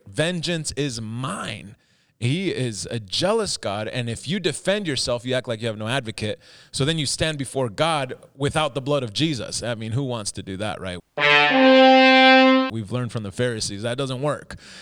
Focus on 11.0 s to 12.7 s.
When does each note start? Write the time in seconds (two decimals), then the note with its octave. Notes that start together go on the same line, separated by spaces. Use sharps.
11.18 D3
11.51 C4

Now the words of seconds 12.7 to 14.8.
We've learned from the Pharisees that doesn't work.